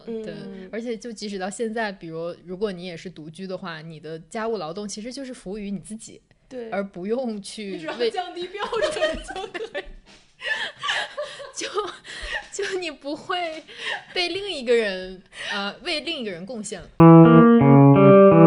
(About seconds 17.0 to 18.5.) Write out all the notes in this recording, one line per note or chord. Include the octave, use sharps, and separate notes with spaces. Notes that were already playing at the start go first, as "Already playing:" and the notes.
Already playing: E3
A#3
C#3
G3
E3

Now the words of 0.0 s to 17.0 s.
对，嗯而且就即使到现在，比如如果你也是独居的话，你的家务劳动其实就是服务于你自己，对而不用去降低标准就可以。就就你不会被另一个人呃为另一个人贡献